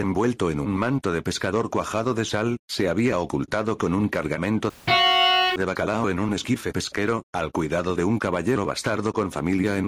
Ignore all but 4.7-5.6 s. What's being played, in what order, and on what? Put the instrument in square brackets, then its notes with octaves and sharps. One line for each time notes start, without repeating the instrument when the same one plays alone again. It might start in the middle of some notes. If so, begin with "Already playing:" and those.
[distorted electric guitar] F#4 [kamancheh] F5